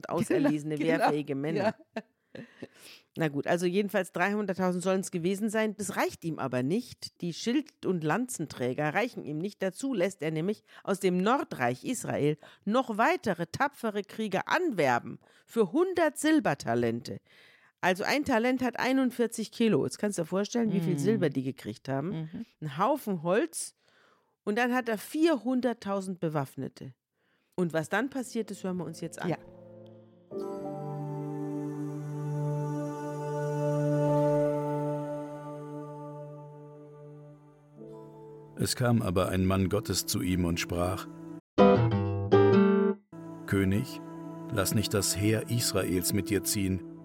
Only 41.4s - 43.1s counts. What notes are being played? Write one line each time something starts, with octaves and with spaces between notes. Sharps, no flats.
D#2 G3 B3 B4 D#5 F5
E2 A#2 E3
G2
G#2 D4 G4 A#4
G3 A3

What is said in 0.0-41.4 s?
auserlesene, genau, wehrfähige Männer. Ja. Na gut, also jedenfalls 300.000 sollen es gewesen sein. Das reicht ihm aber nicht. Die Schild- und Lanzenträger reichen ihm nicht. Dazu lässt er nämlich aus dem Nordreich Israel noch weitere tapfere Krieger anwerben für 100 Silbertalente. Also ein Talent hat 41 Kilo. Jetzt kannst du dir vorstellen, wie Mhm. viel Silber die gekriegt haben. Ein Haufen Holz. Und dann hat er 400.000 Bewaffnete. Und was dann passiert ist, hören wir uns jetzt an. Ja. Es kam aber ein Mann Gottes zu ihm und sprach,